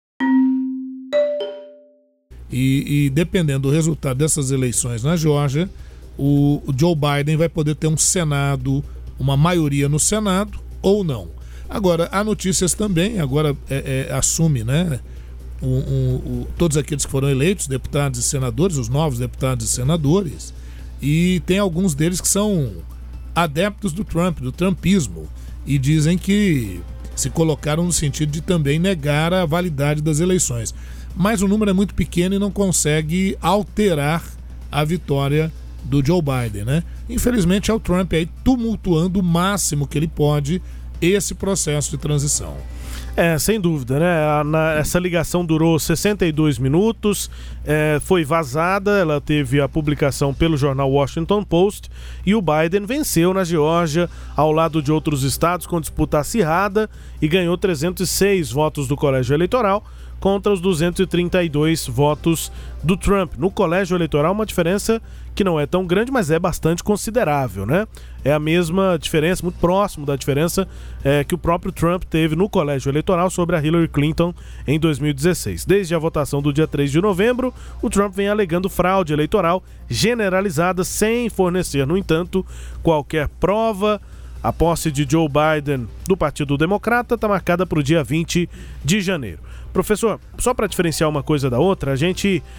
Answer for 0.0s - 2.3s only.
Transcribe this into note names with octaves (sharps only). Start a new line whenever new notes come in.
C4
D5
G#4